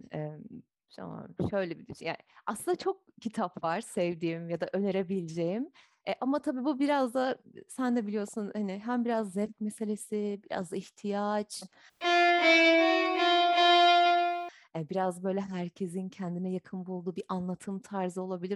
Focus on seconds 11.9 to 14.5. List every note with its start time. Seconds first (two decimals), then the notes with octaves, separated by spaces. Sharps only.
12.02 F4
12.40 E4
12.79 F#4
13.16 F4
13.54 F4